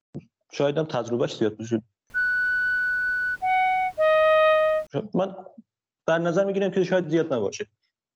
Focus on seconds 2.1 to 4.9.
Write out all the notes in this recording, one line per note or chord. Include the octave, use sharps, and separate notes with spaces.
F#6
F#5
D#5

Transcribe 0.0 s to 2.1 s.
شاید هم تجربهش زیاد باشه.